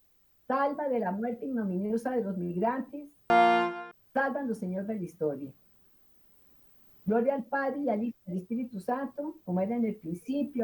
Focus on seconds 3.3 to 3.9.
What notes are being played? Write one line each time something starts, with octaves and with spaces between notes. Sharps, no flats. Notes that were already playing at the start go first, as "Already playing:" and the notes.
Already playing: F3 A#3 F4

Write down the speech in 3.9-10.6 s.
sálvanos, Señor, de la historia. Gloria al Padre y al Hijo y al Espíritu Santo, como era en el principio,